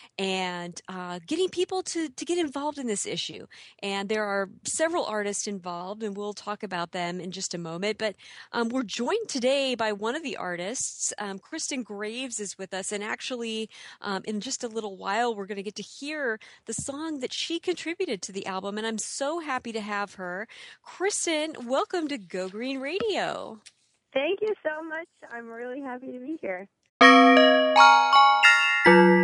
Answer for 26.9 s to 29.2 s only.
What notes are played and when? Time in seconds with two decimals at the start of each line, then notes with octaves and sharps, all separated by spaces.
27.01 C4 B4 F5 C#6 A#6 D7
27.37 D#5
27.76 G#5 A#5 C#6 F6
28.13 G#5 C#6
28.43 F6 A6 A#6 C7 E7 F7
28.85 F#3 F4 B6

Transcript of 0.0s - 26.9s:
and uh, getting people to, to get involved in this issue. And there are several artists involved, and we'll talk about them in just a moment. But um, we're joined today by one of the artists. Um, Kristen Graves is with us, and actually, um, in just a little while, we're going to get to hear the song that she contributed to the album. And I'm so happy to have her. Kristen, welcome to Go Green Radio. Thank you so much. I'm really happy to be here.